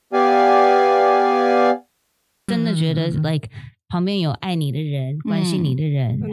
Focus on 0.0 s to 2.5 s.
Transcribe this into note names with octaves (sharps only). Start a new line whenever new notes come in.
B3 G4 D5 F5 G#5